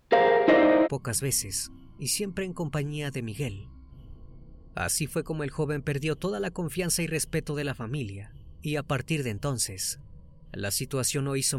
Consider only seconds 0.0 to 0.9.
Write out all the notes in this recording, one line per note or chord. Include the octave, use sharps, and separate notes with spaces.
G4 G#4 A#4 C5 F5
D#4 E4 C5 D5 D#5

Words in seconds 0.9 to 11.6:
pocas veces y siempre en compañía de Miguel. Así fue como el joven perdió toda la confianza y respeto de la familia, y a partir de entonces, la situación no hizo